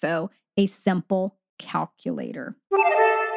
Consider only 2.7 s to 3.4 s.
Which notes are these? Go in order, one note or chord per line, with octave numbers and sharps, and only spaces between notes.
G4
A5
F5
D#5
A4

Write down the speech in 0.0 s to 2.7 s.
So, a simple calculator.